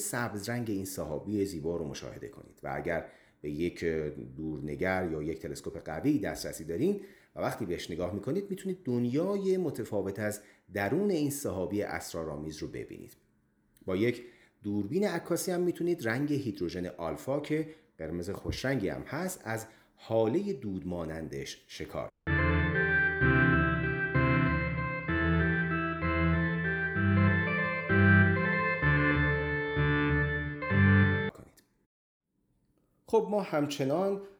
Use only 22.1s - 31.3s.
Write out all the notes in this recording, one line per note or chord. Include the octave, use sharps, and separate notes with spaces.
E2 D3 A4
C5
A4
G4
D2 C3 E3 G4
E4
G4
D2 C3 E3 C5
C5
C5
E2 E3 A4
A4
G4
E4
E2 E3 C5
A4
G4
G2 E3
C5
A4
D5
C5
G2 E3 G4
C5
A4
C5
D2 D3 A4
C5
A4
D2 D3
C5
G2 D3 A4